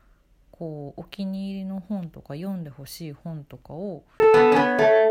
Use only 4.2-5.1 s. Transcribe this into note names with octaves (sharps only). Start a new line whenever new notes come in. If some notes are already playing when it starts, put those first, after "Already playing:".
Already playing: A4
B3
C#4
B3 C#5
A3